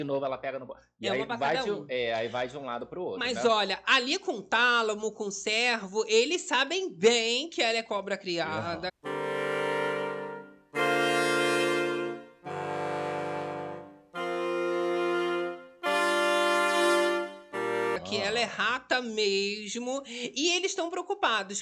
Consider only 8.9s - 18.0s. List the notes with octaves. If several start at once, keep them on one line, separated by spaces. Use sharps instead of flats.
D3 G3 C4 A#4
D3 A#3 F4 C5
G2 D3 F3
F3 C4 F4 A#4
G3 D4 F4
A#2 G3 D4 G4 A#4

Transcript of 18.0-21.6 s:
Aham. que ela é rata mesmo. E eles estão preocupados,